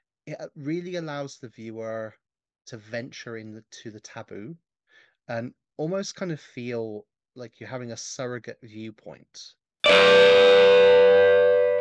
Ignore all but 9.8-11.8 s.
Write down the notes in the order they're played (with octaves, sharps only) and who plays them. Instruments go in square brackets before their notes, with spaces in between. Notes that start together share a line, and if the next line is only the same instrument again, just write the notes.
[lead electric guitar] B4 D5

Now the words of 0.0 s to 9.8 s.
it really allows the viewer to venture into the taboo and almost kind of feel like you're having a surrogate viewpoint